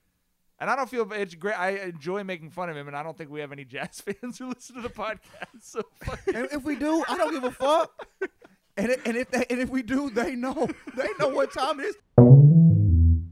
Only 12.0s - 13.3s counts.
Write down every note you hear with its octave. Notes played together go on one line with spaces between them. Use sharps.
B2
C#3
D3
E3
G#2
E2